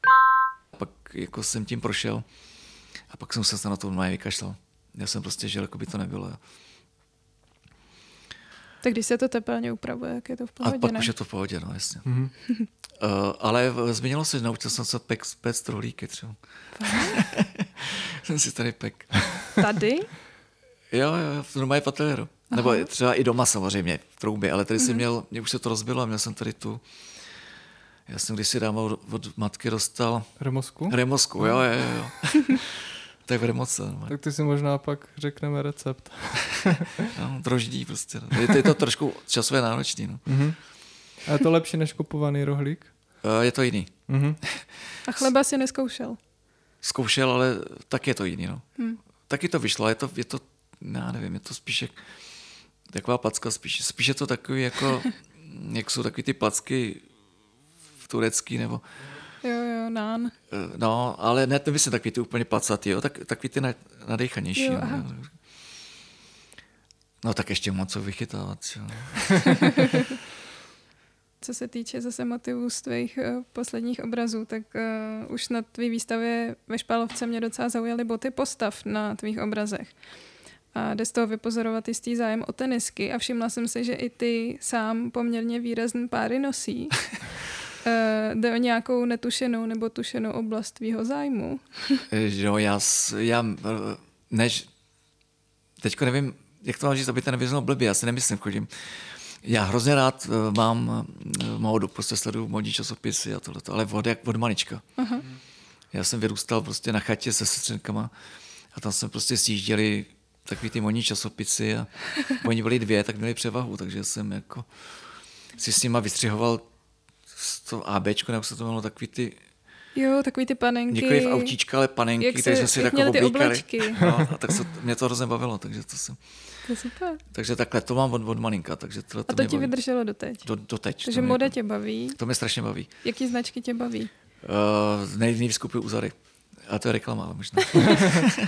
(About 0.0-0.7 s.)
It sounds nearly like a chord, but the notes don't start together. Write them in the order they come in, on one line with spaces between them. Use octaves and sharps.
G6 C6 E6